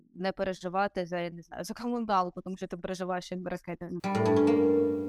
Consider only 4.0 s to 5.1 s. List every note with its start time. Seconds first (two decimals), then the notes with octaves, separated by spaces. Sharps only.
4.04 G3
4.15 A2
4.25 G2
4.36 C#4
4.47 A#3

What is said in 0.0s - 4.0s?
не переживати за я не знаю за комуналку, тому що ти переживаєш, якби ракета не